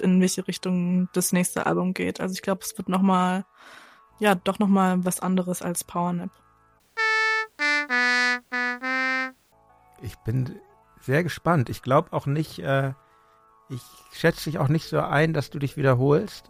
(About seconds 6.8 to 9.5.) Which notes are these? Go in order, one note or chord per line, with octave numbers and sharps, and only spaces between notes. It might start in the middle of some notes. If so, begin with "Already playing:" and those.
A4
D4
B3
B3
C4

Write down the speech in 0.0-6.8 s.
in welche Richtung das nächste Album geht. Also ich glaube, es wird nochmal, ja, doch nochmal was anderes als Powernap.